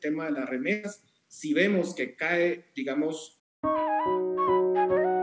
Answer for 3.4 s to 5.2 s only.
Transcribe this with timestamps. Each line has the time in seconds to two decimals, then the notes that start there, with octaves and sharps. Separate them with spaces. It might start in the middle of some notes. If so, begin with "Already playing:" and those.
3.63 D#4 C#6
3.76 B5
3.88 G#5
4.00 B5
4.06 F#3
4.38 C#6
4.48 F#3 B5
4.76 G#5
4.89 F#3 C#5
4.97 D#5
5.04 F#5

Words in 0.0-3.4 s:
tema de las remesas. Si vemos que cae, digamos,